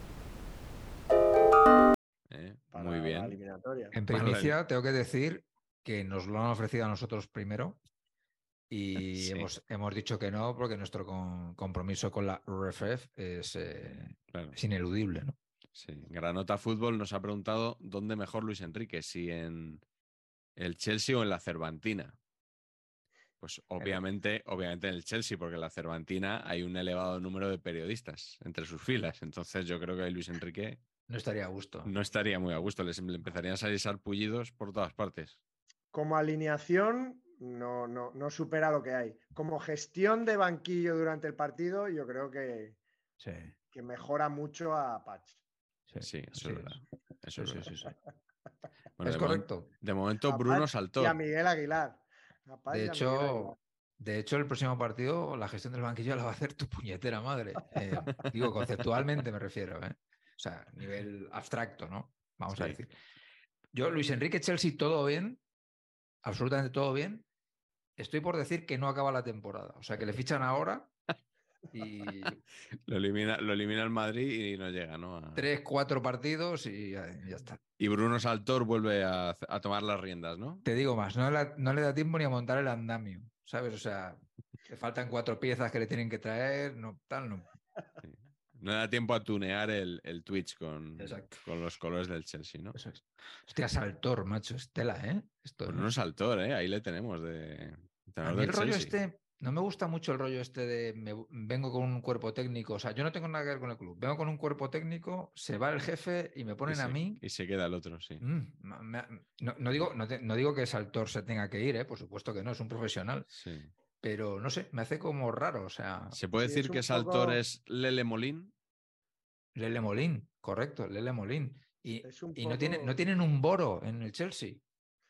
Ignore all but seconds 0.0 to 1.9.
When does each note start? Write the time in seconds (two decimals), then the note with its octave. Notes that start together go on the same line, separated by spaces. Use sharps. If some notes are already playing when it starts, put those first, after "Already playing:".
1.10 F4 G#4 C5 D#5 E5
1.34 A4 G5
1.52 G5 D6 D#6 F6
1.66 B3 D4 D#5 C6 F#6 A#6
1.79 G4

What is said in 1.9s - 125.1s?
eh, Para muy la bien. eliminatoria. En primicia, tengo que decir que nos lo han ofrecido a nosotros primero y Sí. hemos, hemos dicho que no porque nuestro con- compromiso con la RFF es, eh, Claro. es ineludible. ¿no? Sí, Granota Fútbol nos ha preguntado dónde mejor Luis Enrique, si en el Chelsea o en la Cervantina. Pues obviamente, obviamente en el Chelsea, porque en la Cervantina hay un elevado número de periodistas entre sus filas. Entonces yo creo que Luis Enrique No estaría a gusto. no estaría muy a gusto. Les le empezarían a salir sarpullidos por todas partes. Como alineación, no, no, no supera lo que hay. Como gestión de banquillo durante el partido, yo creo que, Sí, que mejora mucho a Patch. sí, Sí, eso es verdad. Eso Sí, es, sí, verdad. sí, sí. Bueno, es de momen- correcto. de momento, A Bruno Patch saltó. Y a Miguel Aguilar. De hecho, de hecho, el próximo partido, la gestión del banquillo la va a hacer tu puñetera madre. Eh, digo, conceptualmente me refiero, ¿eh? O sea, nivel abstracto, ¿no? Vamos a decir. Yo, Luis Enrique Chelsea, todo bien, absolutamente todo bien. Estoy por decir que no acaba la temporada. O sea, que le fichan ahora y Lo elimina, lo elimina el Madrid y no llega, ¿no? A- tres, cuatro partidos y ya, ya está. Y Bruno Saltor vuelve a, a tomar las riendas, ¿no? Te digo más, no le, no le da tiempo ni a montar el andamio, ¿sabes? O sea, le faltan cuatro piezas que le tienen que traer, no, tal, no. No da tiempo a tunear el, el Twitch con, con los colores del Chelsea, ¿no? Eso es. Hostia, Saltor, macho, Estela, ¿eh? Esto, Pues no Saltor, ¿eh? Ahí le tenemos de A entrenador mí el rollo este, no me gusta mucho el rollo este de me, vengo con un cuerpo técnico. O sea, yo no tengo nada que ver con el club. Vengo con un cuerpo técnico, se va el jefe y me ponen y a mí. Y se queda el otro, sí. Mm, me- no, no digo, no, te- no digo que Saltor se tenga que ir, ¿eh? por supuesto que no, es un profesional. Sí. Pero no sé, me hace como raro. O sea, ¿Se puede Sí, decir es que Saltor poco- es Lele Molín? Lele Molín, correcto, Lele Molín. Y, y no, tiene, no tienen un boro en el Chelsea.